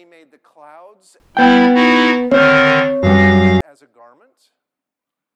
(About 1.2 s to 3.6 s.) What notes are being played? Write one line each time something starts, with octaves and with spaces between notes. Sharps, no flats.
G3 B3 E4 G5
D#4 E4 F#4
D3 D#3 C4 A#4 C5 C#5
F#2 G3 F5 A#6